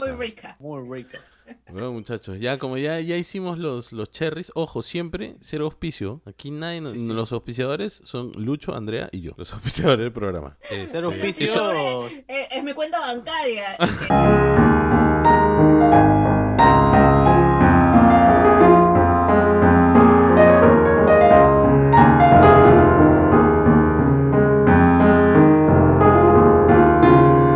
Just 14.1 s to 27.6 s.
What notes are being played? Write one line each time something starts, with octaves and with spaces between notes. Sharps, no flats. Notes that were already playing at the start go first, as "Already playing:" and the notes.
Already playing: C#2 F3 G#5
G#3
D#2
D#2
G#3 A#5
D#3
F5
G#1 G#5
G#1
C#2 A#5
C#2
F3 G#5
F2
A#2 F5
F5
A#1 G#4
G#4
F3 F4
F2
G#3
F2
A#2 G#4
F3
D#5
C#5
D#2 A#4
C#5
G#3
D#5
F5
C#2 D#5
C#3
A#5
D#2 G#5
F5
F1
G#4
D#2 F4
D#3
D#2 G#4
D#2
C#3
G#3
F2
G#3
D#3
F1
G#3 G#4
F4
G#4
D#2
D#2 F4
C#3 F4